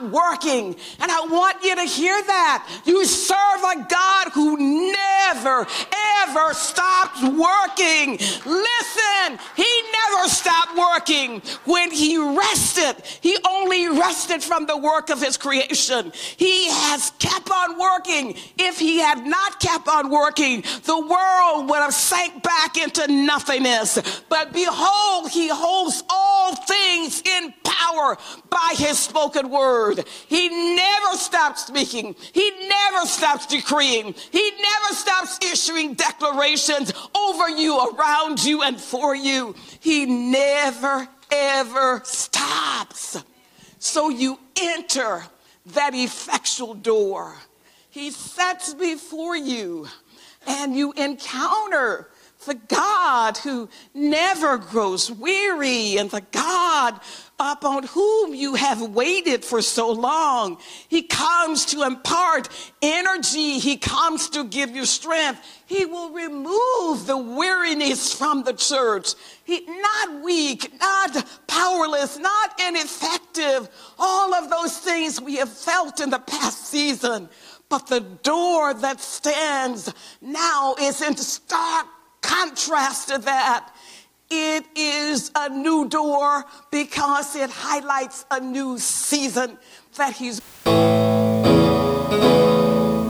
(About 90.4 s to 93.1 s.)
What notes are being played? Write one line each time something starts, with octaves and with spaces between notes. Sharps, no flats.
A2 E3 A3
E2 C#3 E3
G#3
E2 C#3 E3 A3